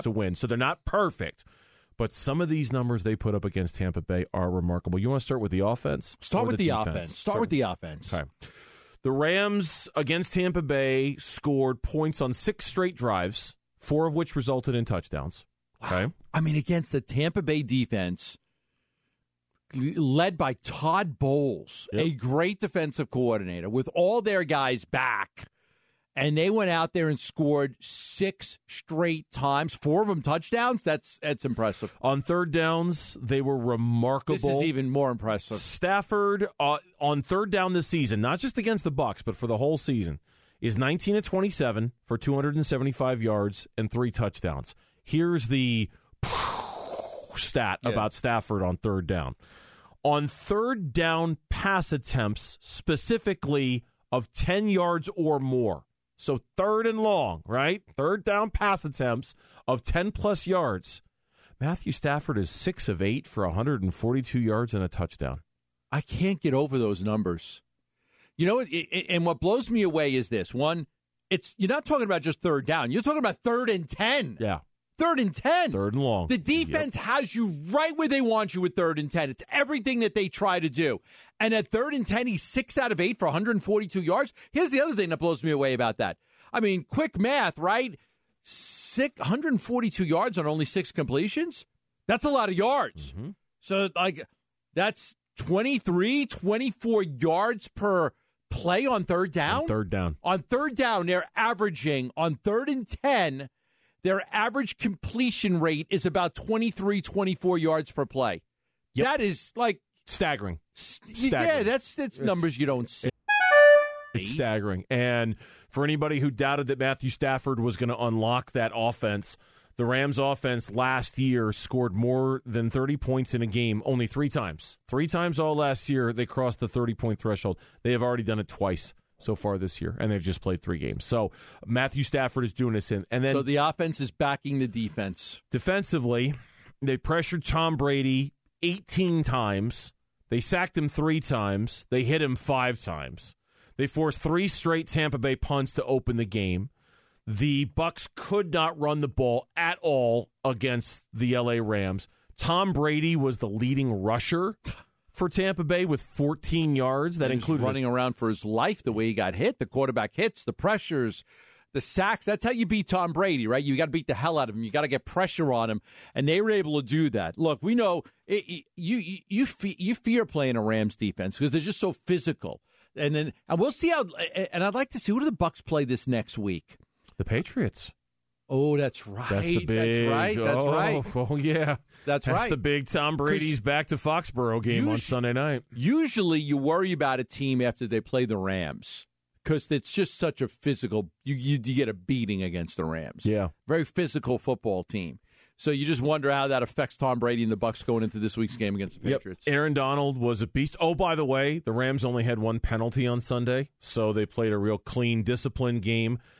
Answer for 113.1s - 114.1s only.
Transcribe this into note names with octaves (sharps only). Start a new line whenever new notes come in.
G#5
F#5
D5